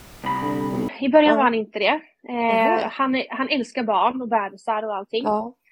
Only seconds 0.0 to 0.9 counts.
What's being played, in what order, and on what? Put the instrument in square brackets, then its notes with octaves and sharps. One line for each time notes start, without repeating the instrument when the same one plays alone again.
[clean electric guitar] C2 B5
[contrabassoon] D3
B1